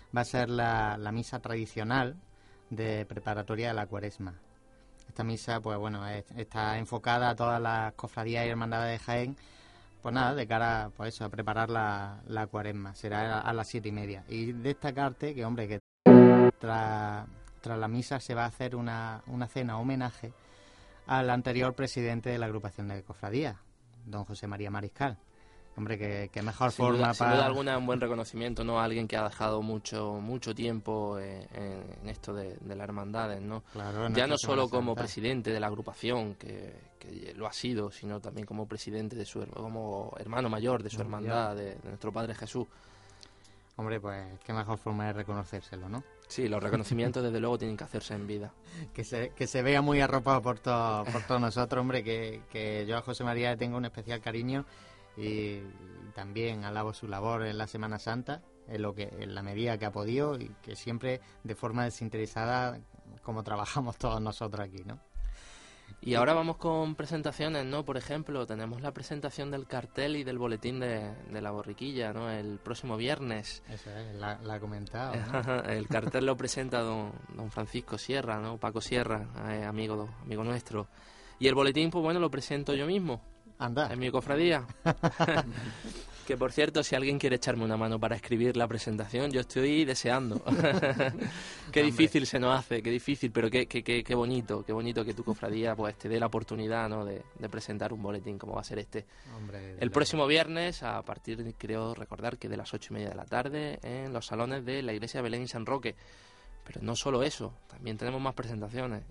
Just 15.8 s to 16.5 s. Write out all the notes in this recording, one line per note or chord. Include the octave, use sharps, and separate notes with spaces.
B2 F#3 B3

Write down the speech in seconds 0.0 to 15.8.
va a ser la, misa tradicional de preparatoria de la Cuaresma. Esta misa, pues bueno, está enfocada a todas las cofradías y hermandades de Jaén, pues nada, de cara pues eso, a preparar la, la Cuaresma. Será a, las siete y media. Y destacarte que, hombre, que